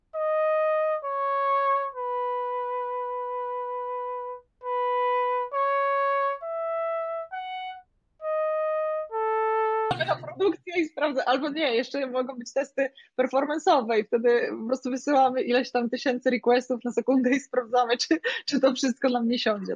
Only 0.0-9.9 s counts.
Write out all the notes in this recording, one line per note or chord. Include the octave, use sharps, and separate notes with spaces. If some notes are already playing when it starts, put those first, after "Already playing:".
D#5
C#5
B4
B4
C#5
E5
F#5
D#5
A4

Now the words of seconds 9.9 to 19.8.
na produkcję i sprawdzę, albo nie, jeszcze mogą być testy performance'owe i wtedy po prostu wysyłamy ileś tam tysięcy requestów na sekundę i sprawdzamy, czy, czy to wszystko nam nie siądzie.